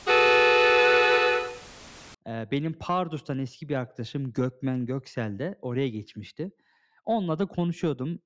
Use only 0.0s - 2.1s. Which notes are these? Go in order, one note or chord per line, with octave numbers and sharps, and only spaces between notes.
F#4 G#4 A4 B4